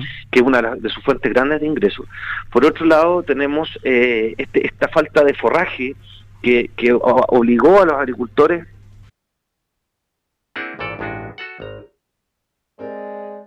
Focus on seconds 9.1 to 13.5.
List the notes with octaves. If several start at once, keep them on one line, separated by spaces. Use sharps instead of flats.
A#3 C4 D4 E4 G#4 F#5
G#1 A#2 E3 A4 D5
A1 G2 G#3 D4 F#4
F#4 A4 F#5
G#1 A#5
G#3 C4 A#4 D5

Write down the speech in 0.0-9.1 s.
que es una de sus fuentes grandes de ingresos. Por otro lado, tenemos eh, este, esta falta de forraje que, que obligó a los agricultores